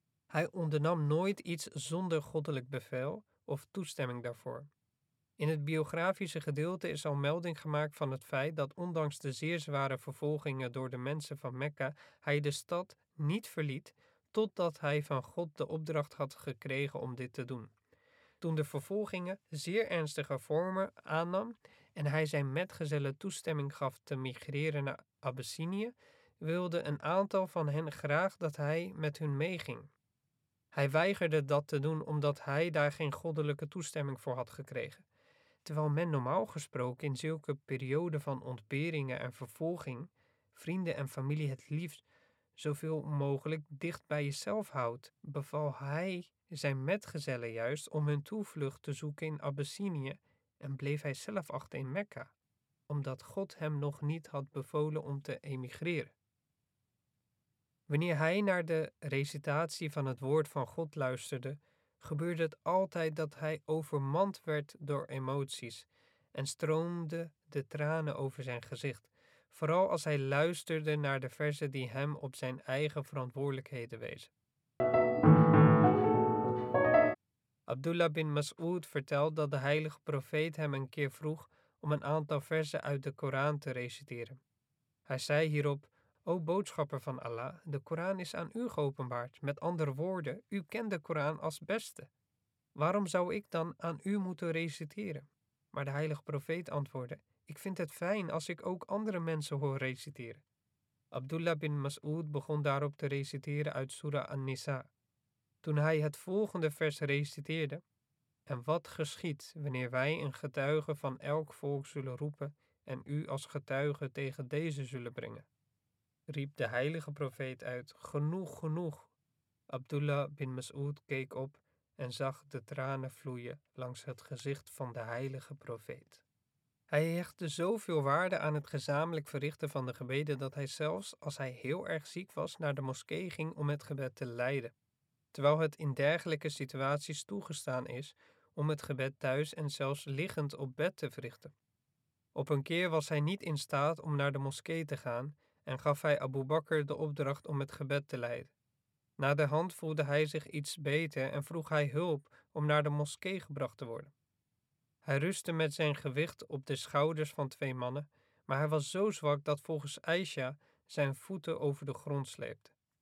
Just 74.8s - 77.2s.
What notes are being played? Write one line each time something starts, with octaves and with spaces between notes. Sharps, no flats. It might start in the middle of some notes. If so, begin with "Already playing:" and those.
Already playing: B2 E5
B2 E5
A2 E3
A2 E3
B2 F#4
G#4
A4
B2
B2
B2 C#5
D#5
E5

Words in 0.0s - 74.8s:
Hij ondernam nooit iets zonder goddelijk bevel of toestemming daarvoor. In het biografische gedeelte is al melding gemaakt van het feit dat ondanks de zeer zware vervolgingen door de mensen van Mekka, hij de stad niet verliet totdat hij van God de opdracht had gekregen om dit te doen. Toen de vervolgingen zeer ernstige vormen aannam en hij zijn metgezellen toestemming gaf te migreren naar Abyssinië, wilde een aantal van hen graag dat hij met hun meeging. Hij weigerde dat te doen omdat hij daar geen goddelijke toestemming voor had gekregen. Terwijl men normaal gesproken in zulke perioden van ontberingen en vervolging vrienden en familie het liefst zoveel mogelijk dicht bij jezelf houdt, beval hij zijn metgezellen juist om hun toevlucht te zoeken in Abyssinië en bleef hij zelf achter in Mekka, omdat God hem nog niet had bevolen om te emigreren. Wanneer hij naar de recitatie van het woord van God luisterde, gebeurde het altijd dat hij overmand werd door emoties en stroomde de tranen over zijn gezicht, vooral als hij luisterde naar de verzen die hem op zijn eigen verantwoordelijkheden wezen.